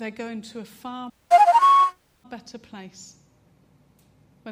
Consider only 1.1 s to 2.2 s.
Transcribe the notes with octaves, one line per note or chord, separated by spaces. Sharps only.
F5
G#5
F5
A#5
C#6